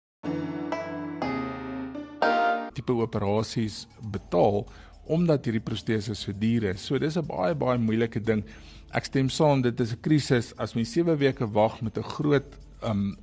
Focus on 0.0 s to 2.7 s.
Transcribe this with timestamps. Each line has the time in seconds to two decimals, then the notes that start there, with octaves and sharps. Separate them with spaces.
0.23 F#2 D3 E3
0.72 E4
1.22 D#2 C3 G#4
1.95 D4
2.22 A#3 D4 D#4 F4 G4 A#4 F5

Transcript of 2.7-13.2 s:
tipe operasies betaal omdat hierdie protese so duur is. So dis 'n baie baie moeilike ding. Ek stem saam dit is 'n krisis as mens 7 weke wag met 'n groot um